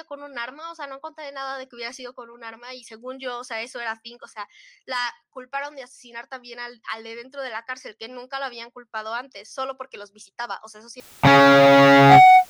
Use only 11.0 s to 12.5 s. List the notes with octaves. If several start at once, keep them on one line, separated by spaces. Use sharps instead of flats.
C#3 C#4
F#5